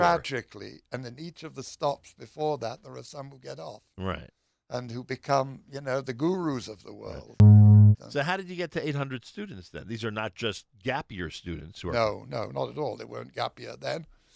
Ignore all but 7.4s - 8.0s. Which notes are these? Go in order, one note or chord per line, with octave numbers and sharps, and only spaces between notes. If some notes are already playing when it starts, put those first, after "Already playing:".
Already playing: G#2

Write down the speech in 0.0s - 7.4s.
tragically, and in each of the stops before that, there are some who get off Right. And who become, you know, the gurus of the world.